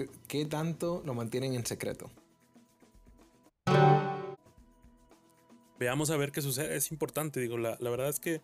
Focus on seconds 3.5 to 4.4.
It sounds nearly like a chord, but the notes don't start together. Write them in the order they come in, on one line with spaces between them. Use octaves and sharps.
F#3 D3 G3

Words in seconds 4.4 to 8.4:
Veamos a ver qué sucede, es importante, digo, la, la verdad es que